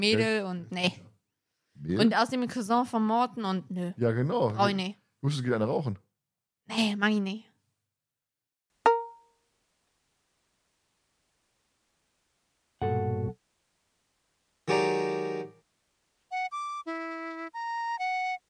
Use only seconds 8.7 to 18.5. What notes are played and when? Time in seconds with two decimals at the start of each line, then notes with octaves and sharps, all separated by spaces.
8.86 A#4
12.82 B1 G2 A#2 F#3 A4 F#5
14.68 D#3 F#3 G#3 G4 D5 A#5
16.31 F#5
16.52 D6
16.86 E4
17.54 A#5
17.99 F#5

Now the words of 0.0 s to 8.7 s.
Mädel und nee. Mehl? Und aus dem Cousin von Morten und nö. ja, genau. Brauch ich nicht. Musst du geht eine rauchen. Nee, mag ich nicht.